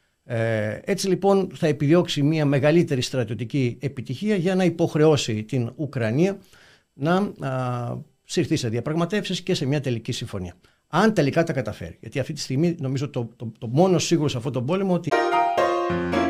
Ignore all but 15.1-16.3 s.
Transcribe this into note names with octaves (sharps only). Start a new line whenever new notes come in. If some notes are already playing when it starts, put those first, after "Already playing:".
D#4 F4 G4 A#4 D#5
F5 G5 A#5 D#6
F4 C5 C#5 D#5
F2
A#3 C#4 E4 F4